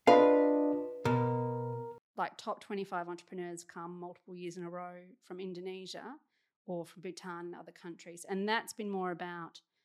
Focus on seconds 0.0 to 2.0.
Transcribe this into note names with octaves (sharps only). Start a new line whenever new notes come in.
D4 F4 B4 D#5 F5
B2 A#4